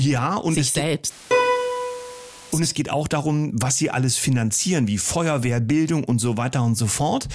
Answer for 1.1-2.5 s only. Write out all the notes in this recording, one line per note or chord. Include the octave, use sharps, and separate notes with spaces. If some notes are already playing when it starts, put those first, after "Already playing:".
B4